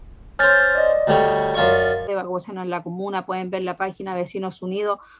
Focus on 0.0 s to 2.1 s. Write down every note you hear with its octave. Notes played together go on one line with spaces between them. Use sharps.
C#4 C5 F6 G6 A6
D5 D#5
D2 G3 C#5
F#2 F4 C#6